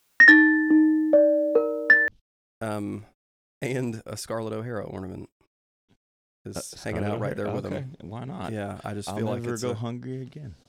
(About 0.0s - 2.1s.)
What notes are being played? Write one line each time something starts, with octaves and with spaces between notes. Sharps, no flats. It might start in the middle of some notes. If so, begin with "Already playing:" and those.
A#6
D#4 A6
D#4
D5
A#4
A6